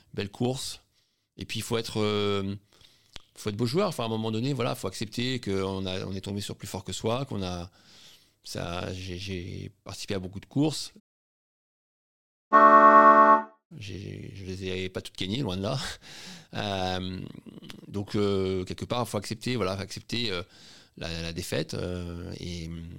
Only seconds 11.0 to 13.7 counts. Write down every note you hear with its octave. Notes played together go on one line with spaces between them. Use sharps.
A3 D4 F#4